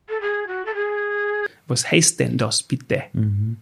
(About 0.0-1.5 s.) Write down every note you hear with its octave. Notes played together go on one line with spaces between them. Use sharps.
A4
G#4
F#4
A4
G#4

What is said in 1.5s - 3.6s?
Was heißt denn das bitte? Mhm.